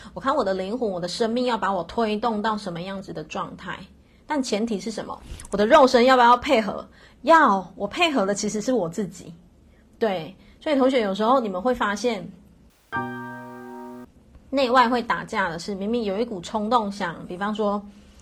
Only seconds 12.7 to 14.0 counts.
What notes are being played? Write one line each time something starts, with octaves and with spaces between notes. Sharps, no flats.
B2 G5 A#5 D6 G6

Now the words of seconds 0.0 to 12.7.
我看我的灵魂，我的生命要把我推动到什么样子的状态，但前提是什么？我的肉身要不要配合？要，我配合的其实是我自己。对，所以同学有时候你们会发现，